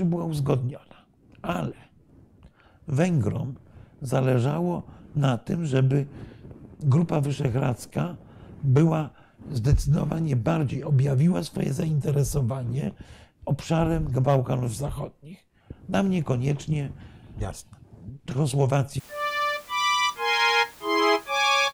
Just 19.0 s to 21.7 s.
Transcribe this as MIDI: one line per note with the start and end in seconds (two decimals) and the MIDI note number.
19.11 19.56 74
19.70 20.09 83
19.70 20.09 86
20.18 20.62 70
20.18 20.62 80
20.18 20.62 84
20.83 21.15 64
20.83 21.15 68
20.83 21.15 84
21.28 21.67 73
21.28 21.67 80
21.28 21.67 86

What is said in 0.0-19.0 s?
była uzgodniona ale Węgrom zależało na tym, żeby Grupa Wyszehradzka była zdecydowanie bardziej, objawiła swoje zainteresowanie obszarem Bałkanów Zachodnich. Nam niekoniecznie, jasne. Czechosłowacji